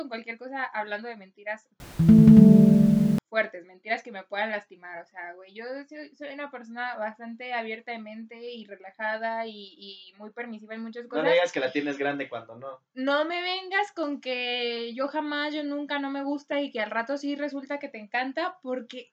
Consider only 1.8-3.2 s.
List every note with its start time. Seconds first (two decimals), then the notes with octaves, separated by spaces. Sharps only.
1.99 E3
2.09 A3
2.18 D#3
2.27 A3
2.37 G3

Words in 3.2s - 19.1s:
fuertes, mentiras que me puedan lastimar. O sea, güey, yo soy, soy una persona bastante abierta de mente y relajada y, y muy permisiva en muchas No cosas. le digas que la tienes grande cuando no. No me vengas con que yo jamás, yo nunca no me gusta y que al rato sí resulta que te encanta, porque